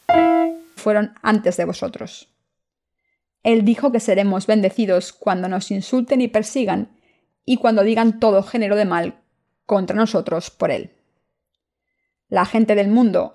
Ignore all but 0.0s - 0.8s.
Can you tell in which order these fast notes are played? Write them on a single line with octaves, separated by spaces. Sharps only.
F5 E4 E5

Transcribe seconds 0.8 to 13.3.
fueron antes de vosotros. Él dijo que seremos bendecidos cuando nos insulten y persigan, y cuando digan todo género de mal contra nosotros por Él. La gente del mundo